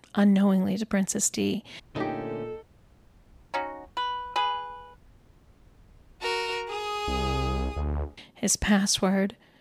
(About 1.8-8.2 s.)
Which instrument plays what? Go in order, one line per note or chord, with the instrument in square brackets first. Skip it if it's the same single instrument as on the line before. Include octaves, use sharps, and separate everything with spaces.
[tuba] A#2 [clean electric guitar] D3 A3 C#4 [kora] D#4 G4 [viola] A4
[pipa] C#4 D#4 F#4
B4
G#4 B4
[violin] F#4 A#4
G#4 D#6
[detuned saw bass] C2
D2